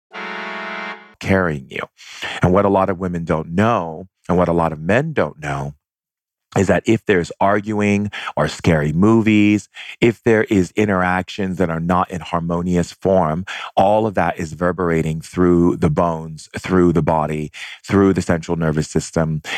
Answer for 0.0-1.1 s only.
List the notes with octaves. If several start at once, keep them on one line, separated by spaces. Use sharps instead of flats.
F#3 G#3 A3 E4 F#4 F5